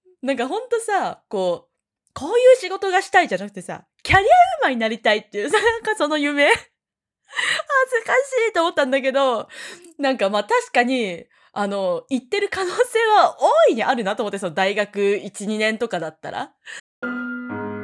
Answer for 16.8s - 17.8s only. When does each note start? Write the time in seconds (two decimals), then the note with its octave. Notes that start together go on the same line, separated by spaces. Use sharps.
17.02 B3 F6
17.49 G#2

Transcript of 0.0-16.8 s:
なんかほんとさ、こう、こういう仕事がしたいじゃなくてさ、キャリアウーマンになりたいっていう、 なんかその夢恥ずかしいと思ったんだけど、なんかまあ確かに、あの、言ってる可能性は大いにあるなと思って、その大学1、2年とかだったら。